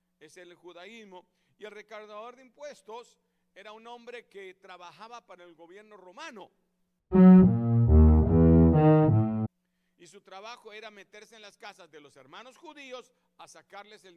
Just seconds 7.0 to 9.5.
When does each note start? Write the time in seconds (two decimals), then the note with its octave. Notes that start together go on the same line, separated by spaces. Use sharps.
7.14 F#3
7.45 A#2
7.90 D#2
8.26 E2
8.74 D#3
9.12 A2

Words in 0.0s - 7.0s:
es el judaísmo. Y el recaudador de impuestos era un hombre que trabajaba para el gobierno romano.